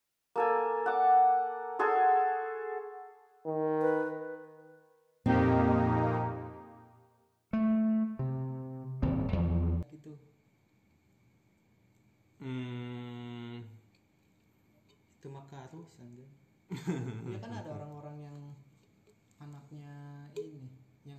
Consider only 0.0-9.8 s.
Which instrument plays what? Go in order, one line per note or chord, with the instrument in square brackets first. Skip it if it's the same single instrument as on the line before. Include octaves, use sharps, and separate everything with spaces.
[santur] A#3 A4 G#5
F#5 D6
F#4 G#4 A4 C6
[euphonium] D#3
[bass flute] B4
[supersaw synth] F2 A#3 D#4 [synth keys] A#2 G4 [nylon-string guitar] C4
[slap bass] A3
C3
D#1 G#1 C4
E2 F3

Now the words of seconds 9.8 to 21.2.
gitu hmm, itu mah keharusan kan ya kan ada orang-orang yang anaknya ini yang